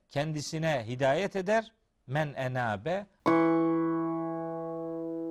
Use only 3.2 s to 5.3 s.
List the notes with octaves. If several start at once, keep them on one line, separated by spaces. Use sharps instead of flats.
E3 C#6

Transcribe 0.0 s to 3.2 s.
kendisine hidayet eder. Men enabe